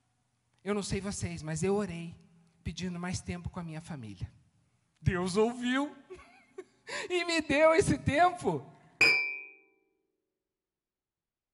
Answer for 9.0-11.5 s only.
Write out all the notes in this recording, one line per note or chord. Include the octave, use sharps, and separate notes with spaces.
D7 D#7